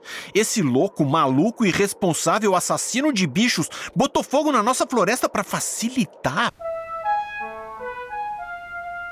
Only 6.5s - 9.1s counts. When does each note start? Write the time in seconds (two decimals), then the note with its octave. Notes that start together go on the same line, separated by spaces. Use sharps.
6.61 E5
7.03 G#5
7.40 A3
7.79 B4
8.09 G#5
8.39 F5
8.79 F5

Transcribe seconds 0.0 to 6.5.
Esse louco, maluco, irresponsável, assassino de bichos botou fogo na nossa floresta para facilitar a